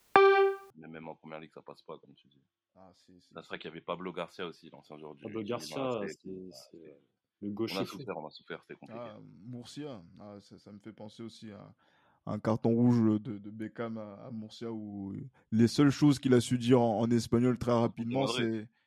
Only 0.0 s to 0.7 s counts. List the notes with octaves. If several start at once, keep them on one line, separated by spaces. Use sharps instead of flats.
G4